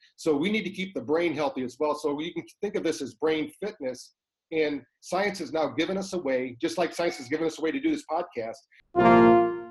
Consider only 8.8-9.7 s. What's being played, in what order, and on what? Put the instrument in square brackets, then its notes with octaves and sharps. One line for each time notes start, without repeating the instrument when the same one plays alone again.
[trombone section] C2 A#2 F3 A#3 F4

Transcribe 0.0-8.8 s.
So we need to keep the brain healthy as well. So you can think of this as brain fitness. And science has now given us a way, just like science has given us a way to do this podcast,